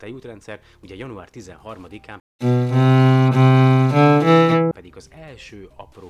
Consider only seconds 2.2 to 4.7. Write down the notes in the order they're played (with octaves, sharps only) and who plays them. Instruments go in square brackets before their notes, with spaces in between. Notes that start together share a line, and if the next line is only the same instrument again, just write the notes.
[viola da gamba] B2
C3
C3
D3
E3